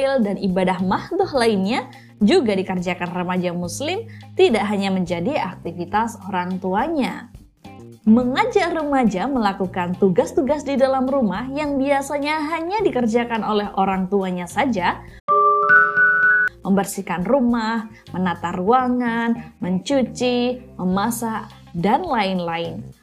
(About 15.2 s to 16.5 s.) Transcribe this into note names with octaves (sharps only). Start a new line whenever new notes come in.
G#4 D5 D6
E6
F#6
E6
F#6
F#6
G#6